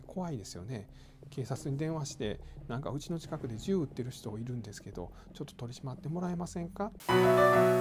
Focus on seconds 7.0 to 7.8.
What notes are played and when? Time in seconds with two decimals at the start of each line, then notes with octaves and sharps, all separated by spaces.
7.09 B2 F#3 B5
7.23 E5
7.37 D5
7.52 B2 F#3 E5